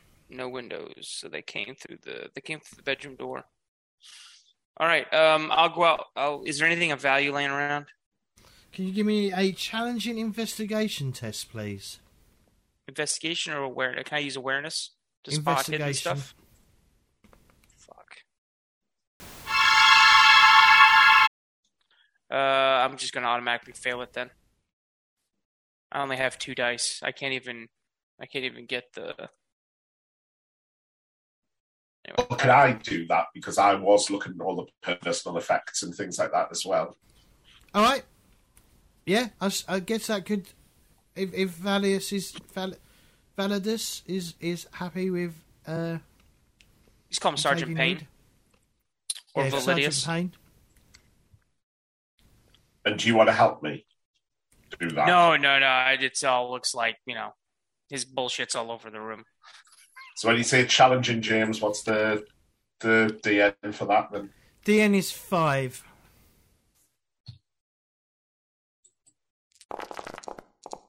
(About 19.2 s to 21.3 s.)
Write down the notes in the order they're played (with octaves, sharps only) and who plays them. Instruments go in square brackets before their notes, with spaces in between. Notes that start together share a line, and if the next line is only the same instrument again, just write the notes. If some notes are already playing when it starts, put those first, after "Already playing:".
[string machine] A5 C6 C#6 E6 F6 G#6